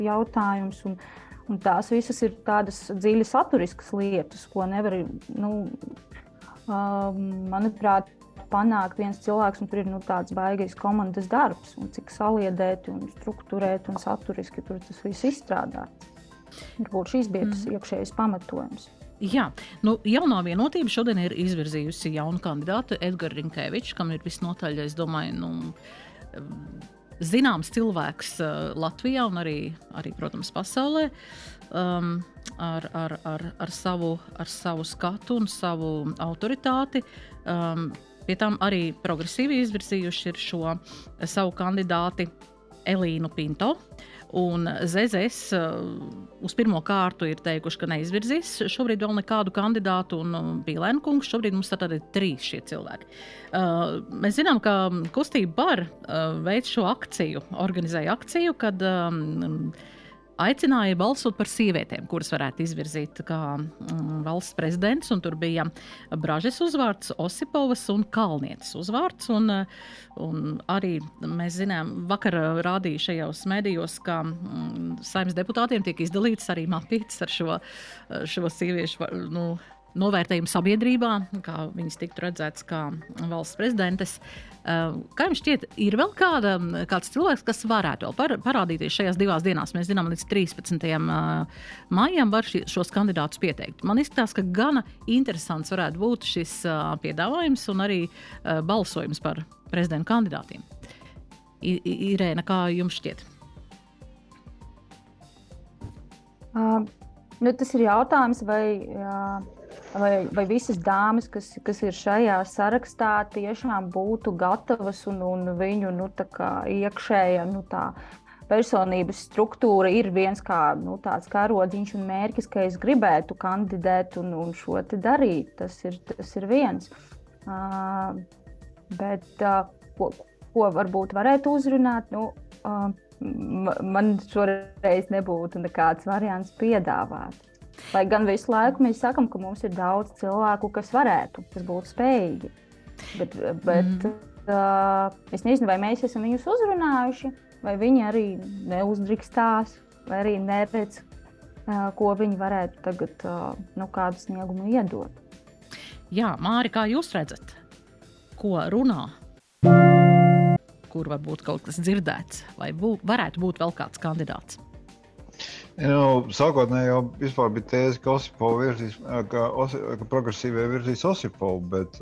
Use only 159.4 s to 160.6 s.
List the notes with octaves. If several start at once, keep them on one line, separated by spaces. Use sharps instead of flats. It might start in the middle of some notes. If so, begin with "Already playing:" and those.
C#3 F3 F4 D5 F5